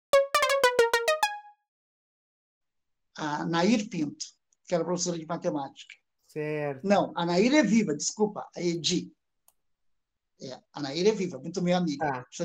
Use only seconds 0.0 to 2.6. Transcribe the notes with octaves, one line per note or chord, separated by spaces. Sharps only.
C#5
D5
C5
C#5
B4
A#4
A#4
D#5
G#5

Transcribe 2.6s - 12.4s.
a Nair Pinto, que era professora de matemática. Certo. Não, a Nair é viva, desculpa, a Edi. É, a Naira é viva, muito minha amiga. Ah,